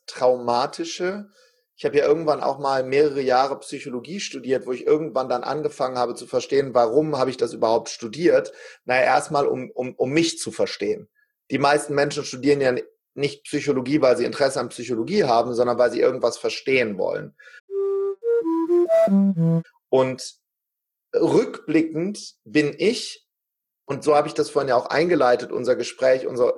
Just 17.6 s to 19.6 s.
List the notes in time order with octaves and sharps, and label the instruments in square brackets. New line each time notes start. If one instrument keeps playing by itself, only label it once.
[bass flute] G4
A#4
E4
F4
E5
G3
E3